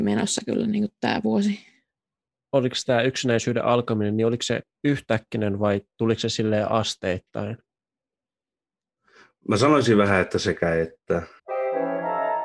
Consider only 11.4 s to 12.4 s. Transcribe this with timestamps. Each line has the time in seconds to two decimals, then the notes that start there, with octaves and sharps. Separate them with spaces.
11.48 G4 C5 D#5 E5
11.73 E3 F3 C#4 C#5
12.02 D#4 E4 A4 F5 A5 A#5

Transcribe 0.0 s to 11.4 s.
menossa kyllä niin kuin tämä vuosi. Oliko tämä yksinäisyyden alkaminen, niin oliko se yhtäkkinen vai tuliko se silleen asteittain? Mä sanoisin vähän, että sekä että,